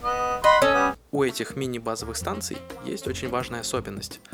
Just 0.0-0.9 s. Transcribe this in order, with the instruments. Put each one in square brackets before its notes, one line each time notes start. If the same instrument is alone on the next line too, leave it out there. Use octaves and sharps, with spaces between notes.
[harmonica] B3 D#5
[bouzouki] D#5 [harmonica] F#5 B5 C6
[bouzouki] C#4 [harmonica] A4 D#5
[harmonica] G3 B3 D#6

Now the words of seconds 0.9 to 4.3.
У этих мини-базовых станций есть очень важная особенность.